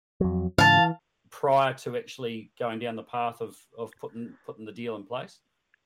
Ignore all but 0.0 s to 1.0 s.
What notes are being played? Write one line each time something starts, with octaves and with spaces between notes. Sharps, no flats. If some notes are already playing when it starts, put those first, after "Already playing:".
F2 F#3
G#2 C#3 E3 F5 A5
E3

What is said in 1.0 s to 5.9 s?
prior to actually going down the path of of putting putting the deal in place?